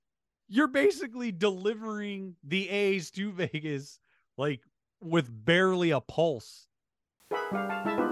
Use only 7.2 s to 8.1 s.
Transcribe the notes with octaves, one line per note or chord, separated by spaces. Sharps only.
G#4 A#4 B4 E5 F#5 B5
G3 G4 F5
F5 A5
G#3 E4 E5 A5
B3 D#4 F4 G4 B4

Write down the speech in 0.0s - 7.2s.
you're basically delivering the A's to Vegas like with barely a pulse.